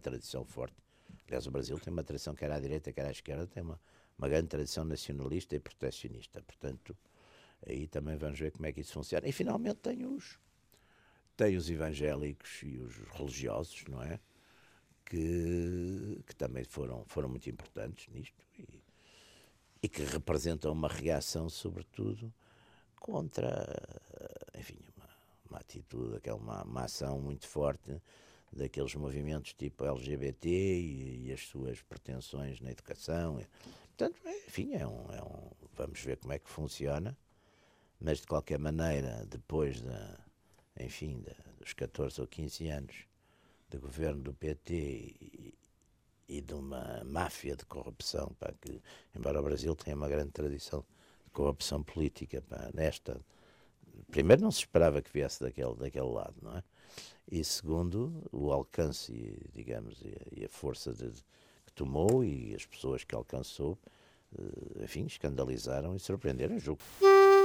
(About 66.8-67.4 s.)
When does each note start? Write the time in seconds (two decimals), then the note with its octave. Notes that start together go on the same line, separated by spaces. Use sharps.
67.01 G4